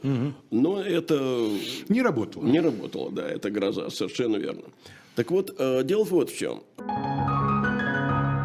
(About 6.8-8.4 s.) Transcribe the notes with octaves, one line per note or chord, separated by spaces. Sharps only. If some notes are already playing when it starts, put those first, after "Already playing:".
Already playing: G#3 B3
G#5
C#3
G#5
C#2 G#5
D#6
C#6
G#3
D#6
B3 F#6
G#6
C#3
F#6
C#2 D#6
D#6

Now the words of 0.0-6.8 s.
Угу. Но это... Не работало. Не работало, да, это гроза, совершенно верно. Так вот, дело вот в чем.